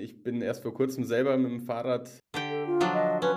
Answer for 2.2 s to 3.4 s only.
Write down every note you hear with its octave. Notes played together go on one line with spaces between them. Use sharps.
D3 G4 G5
A4
F4
F3 F#3 D4
D#5
C#4 B4